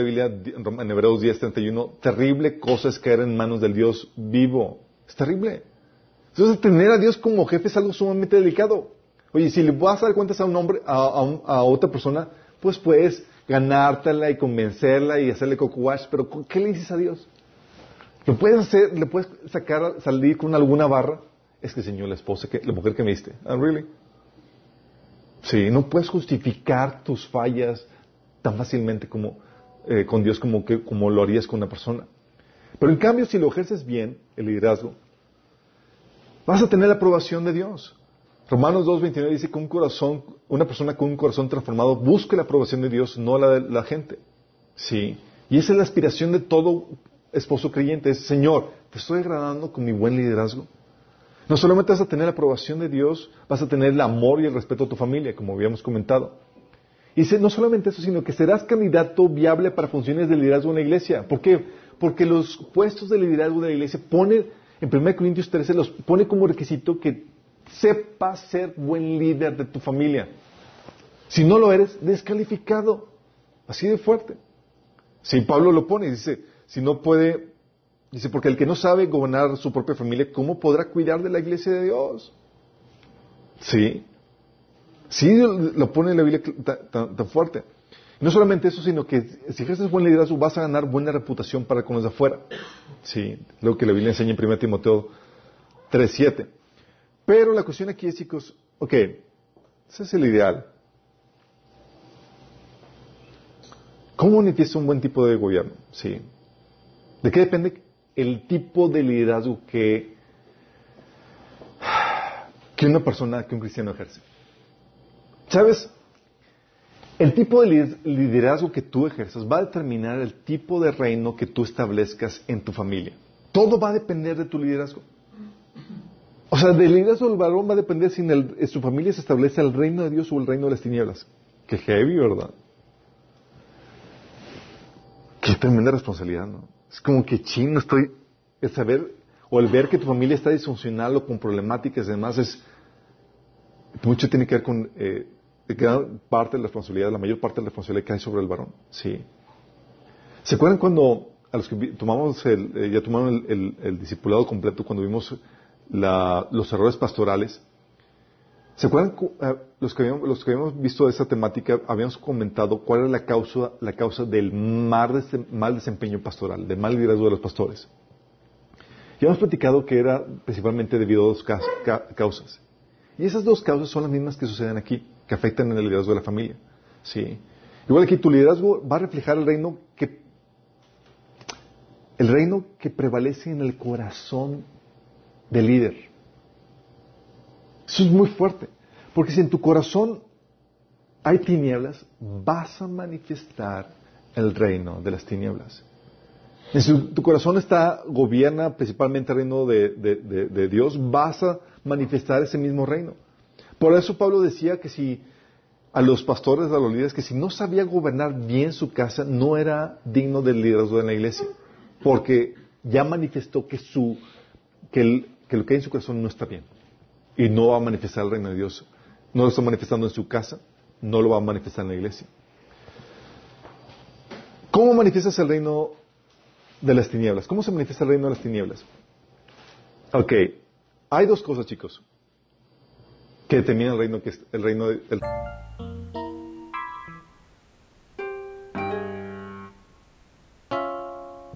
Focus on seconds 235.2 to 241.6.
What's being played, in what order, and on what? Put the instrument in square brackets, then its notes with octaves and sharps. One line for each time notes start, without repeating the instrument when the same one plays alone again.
[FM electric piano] C2 A2 D5 F5 A5 C7
A1 F6
F2 A#3
A#3 E4 A#5
B5 C6 D6 E6 G#6 B6
E3
[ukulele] G4 C5
[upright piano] G2 [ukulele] D#4 G5
[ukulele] G#4 D#5
[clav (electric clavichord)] C#4 F4 E5